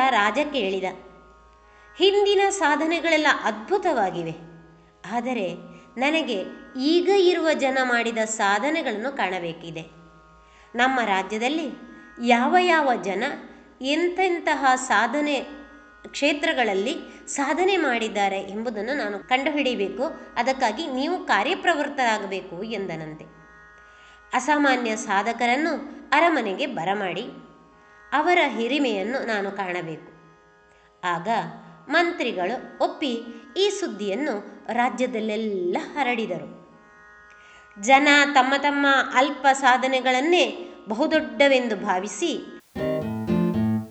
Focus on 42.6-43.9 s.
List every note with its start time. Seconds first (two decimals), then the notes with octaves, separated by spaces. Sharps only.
42.75 D#3 G3 C4
43.01 A2
43.27 F3 A3 D4 F4
43.54 A2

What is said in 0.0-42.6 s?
ರಾಜ ಕೇಳಿದ, ಹಿಂದಿನ ಸಾಧನೆಗಳೆಲ್ಲ ಅದ್ಭುತವಾಗಿವೆ. ಆದರೆ ನನಗೆ ಈಗ ಇರುವ ಜನ ಮಾಡಿದ ಸಾಧನೆಗಳನ್ನು ಕಾಣಬೇಕಿದೆ. ನಮ್ಮ ರಾಜ್ಯದಲ್ಲಿ ಯಾವ ಯಾವ ಜನ ಎಂತೆಂತಹ ಸಾಧನೆ ಕ್ಷೇತ್ರಗಳಲ್ಲಿ ಸಾಧನೆ ಮಾಡಿದ್ದಾರೆ ಎಂಬುದನ್ನು ನಾನು ಕಂಡುಹಿಡಿಯಬೇಕು ಅದಕ್ಕಾಗಿ ನೀವು ಕಾರ್ಯಪ್ರವೃತ್ತರಾಗಬೇಕು ಎಂದನಂತೆ. ಅಸಾಮಾನ್ಯ ಸಾಧಕರನ್ನು ಅರಮನೆಗೆ ಬರಮಾಡಿ ಅವರ ಹಿರಿಮೆಯನ್ನು ನಾನು ಕಾಣಬೇಕು. ಆಗ ಮಂತ್ರಿಗಳು ಒಪ್ಪಿ ಈ ಸುದ್ದಿಯನ್ನು ರಾಜ್ಯದಲ್ಲೆಲ್ಲ ಹರಡಿದರು. ಜನ ತಮ್ಮ ತಮ್ಮ ಅಲ್ಪ ಸಾಧನೆಗಳನ್ನೇ ಬಹುದೊಡ್ಡವೆಂದು ಭಾವಿಸಿ